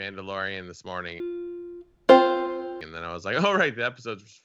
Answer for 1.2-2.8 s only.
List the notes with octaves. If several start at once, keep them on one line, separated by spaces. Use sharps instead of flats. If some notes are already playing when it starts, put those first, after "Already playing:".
Already playing: F4
C4 F4 C5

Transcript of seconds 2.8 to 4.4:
and then I was like, "Oh right, the episodes